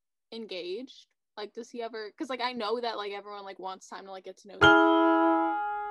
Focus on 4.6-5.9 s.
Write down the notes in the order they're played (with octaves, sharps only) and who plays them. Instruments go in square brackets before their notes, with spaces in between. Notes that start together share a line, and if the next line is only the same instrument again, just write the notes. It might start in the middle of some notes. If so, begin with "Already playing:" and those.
[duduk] E4 [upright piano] G#4 F6 G7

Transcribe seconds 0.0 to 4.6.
engaged? Like, does he ever? Because like I know that like everyone like wants time to like get to know